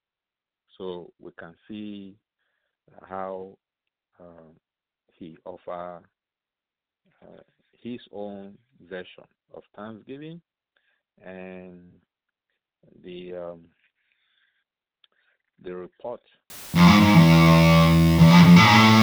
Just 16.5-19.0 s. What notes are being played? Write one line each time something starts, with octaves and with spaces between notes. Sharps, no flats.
F2
G#2
G#2
E2
E2
F2
F2
A2
G#2
A2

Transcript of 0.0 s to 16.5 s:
So we can see how uh, he offer uh, his own version of Thanksgiving and the um, the report